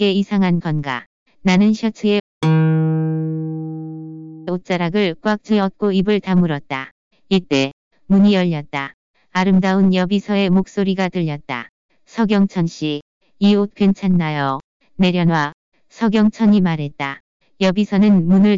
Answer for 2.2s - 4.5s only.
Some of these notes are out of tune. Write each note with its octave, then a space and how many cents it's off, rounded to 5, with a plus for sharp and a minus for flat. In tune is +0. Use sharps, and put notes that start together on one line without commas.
D#3 +35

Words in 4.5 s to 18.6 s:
옷자락을 꽉 쥐었고 입을 다물었다. 이때 문이 열렸다. 아름다운 여비서의 목소리가 들렸다. 서경천 씨, 이옷 괜찮나요? 내려놔. 서경천이 말했다. 여비서는 문을